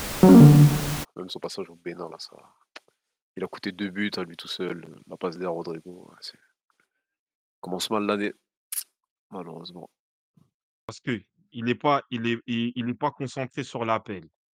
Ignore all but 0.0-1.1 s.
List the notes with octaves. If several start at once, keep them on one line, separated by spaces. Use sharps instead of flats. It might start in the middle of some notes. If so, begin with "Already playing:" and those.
F#3
C#4
A#3
D3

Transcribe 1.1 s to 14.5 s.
Même son passage au Bénin là, ça il a coûté 2 buts à lui tout seul, la passe d'Air Rodrigo, c'est commence mal l'année, malheureusement. Parce qu'il est pas il il pas concentré sur l'appel.